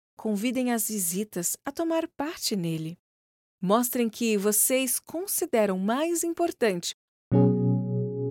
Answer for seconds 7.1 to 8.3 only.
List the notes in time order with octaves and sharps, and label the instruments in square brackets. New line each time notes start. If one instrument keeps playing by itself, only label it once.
[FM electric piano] B2 F#3 C#4 G#4